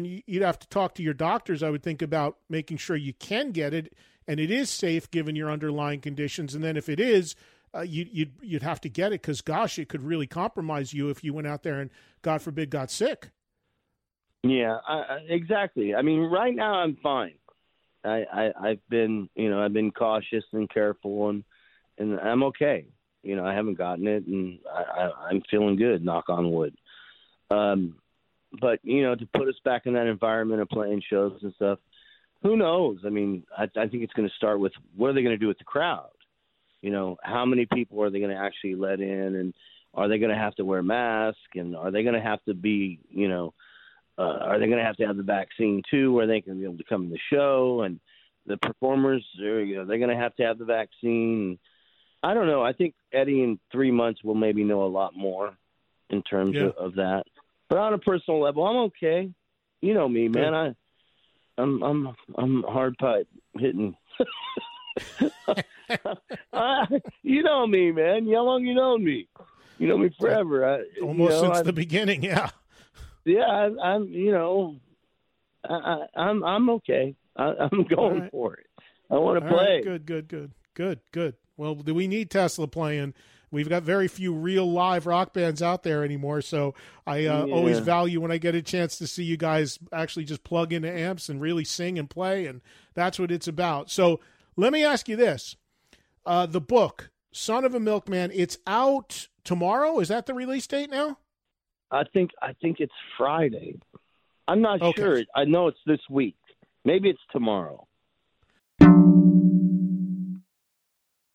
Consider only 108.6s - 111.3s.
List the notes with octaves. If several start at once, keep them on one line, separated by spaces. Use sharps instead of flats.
F3 F#3 D4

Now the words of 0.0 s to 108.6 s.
You- You'd have to talk to your doctors. I would think about making sure you can get it and it is safe given your underlying conditions. And then if it is, uh, you, you'd you'd have to get it because gosh, it could really compromise you if you went out there and God forbid got sick. Yeah, I, exactly. I mean, right now I'm fine. I, I I've been, you know, I've been cautious and careful, and and I'm okay. You know, I haven't gotten it, and I, I, I'm feeling good. Knock on wood. Um, but you know, to put us back in that environment of playing shows and stuff, who knows? I mean, I, I think it's going to start with what are they going to do with the crowd? You know, how many people are they going to actually let in, and are they going to have to wear masks, and are they going to have to be, you know, uh, are they going to have to have the vaccine too, where they can be able to come to the show, and the performers are, you know, they're going to have to have the vaccine. I don't know. I think Eddie in three months will maybe know a lot more in terms Yeah. of, of that. But on a personal level, I'm okay. You know me, man. I, I'm I'm I'm hard pipe hitting. uh, you know me, man. How long you known me? You know me forever. I, Almost you know, since I, the beginning, yeah. Yeah, I, I'm. You know, I, I, I'm. I'm okay. I, I'm going right. for it. I want to play. right, good, good, good, good, good. Well, do we need Tesla playing? We've got very few real live rock bands out there anymore, so I uh, Yeah. always value when I get a chance to see you guys actually just plug into amps and really sing and play, and that's what it's about. So let me ask you this: uh, the book "Son of a Milkman" it's out tomorrow. Is that the release date now? I think. I think it's Friday. I'm not Okay. sure. I know it's this week. Maybe it's tomorrow.